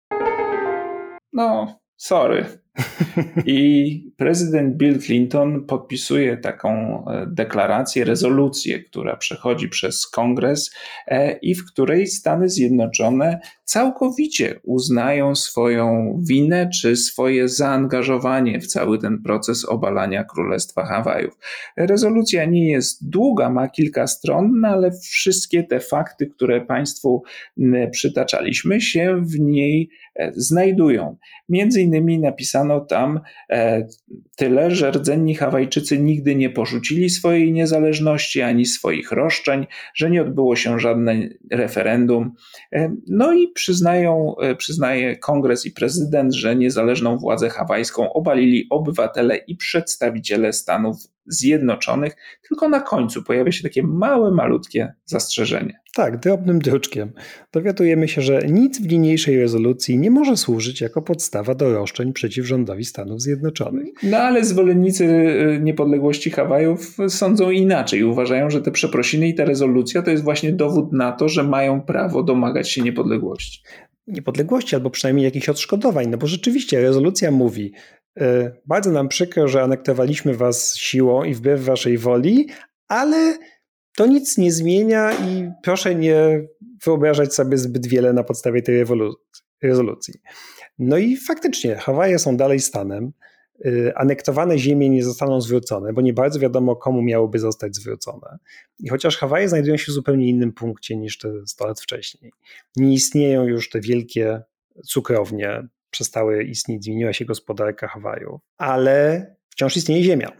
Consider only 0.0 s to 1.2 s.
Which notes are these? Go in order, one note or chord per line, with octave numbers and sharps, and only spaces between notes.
G#4
A#4
A4
G#4
G4
F4